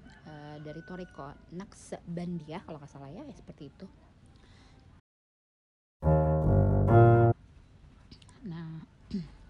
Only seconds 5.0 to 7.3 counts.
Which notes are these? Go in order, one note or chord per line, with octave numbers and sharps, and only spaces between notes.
D#2
G1
A#2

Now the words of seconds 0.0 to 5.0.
uh, dari Toriko Naksabandia kalau nggak salah ya, ya seperti itu.